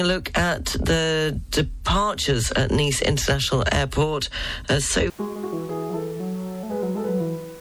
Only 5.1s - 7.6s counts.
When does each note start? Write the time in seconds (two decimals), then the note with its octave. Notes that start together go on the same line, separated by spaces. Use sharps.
5.19 G#3 F#4
5.35 G#3
5.43 F#4
5.53 E3
5.69 E3 G#4
5.90 F#3
5.94 E3 A4
6.20 F#3
6.63 A3
6.70 G#3 B4
6.82 F#3
6.95 G#3 A4
7.04 F#3 B4
7.20 E3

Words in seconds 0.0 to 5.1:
a look at the departures at Nice International Airport. Uh, so